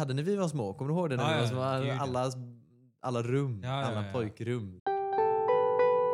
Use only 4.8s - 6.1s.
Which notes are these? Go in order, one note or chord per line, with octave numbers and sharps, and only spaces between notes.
G4 G5
G5
A4 A5
B4 B5
B4 B5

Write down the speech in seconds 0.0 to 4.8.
hade när vi var små. Kommer du ihåg det? När Ja, vi var små? alla, alla rum, Ja, ja, alla ja. pojkrum.